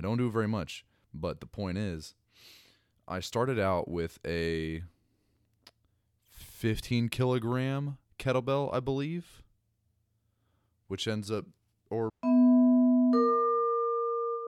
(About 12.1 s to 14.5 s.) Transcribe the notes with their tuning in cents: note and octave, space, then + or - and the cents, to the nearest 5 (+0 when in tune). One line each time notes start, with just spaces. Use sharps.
B3 +15 E5 -20
A#4 +0 D6 +35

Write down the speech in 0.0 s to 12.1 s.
don't do very much, but the point is, I started out with a 15 kilogram kettlebell, I believe, which ends up, or